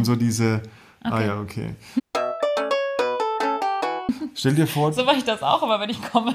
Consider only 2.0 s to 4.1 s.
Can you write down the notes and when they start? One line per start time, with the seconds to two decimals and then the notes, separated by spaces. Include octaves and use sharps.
2.15 B2 E5
2.43 D5
2.57 A3 C#4
2.71 C#5
2.99 B2 B4
3.20 A4
3.40 A3 C#4 A4
3.62 G4
3.82 E3 F#4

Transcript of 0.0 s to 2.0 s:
so diese. Ah Okay. ja, okay.